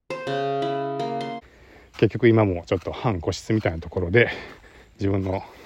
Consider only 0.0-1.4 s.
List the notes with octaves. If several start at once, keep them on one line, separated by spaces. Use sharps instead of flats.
C5
C#3
E4
A#3
C6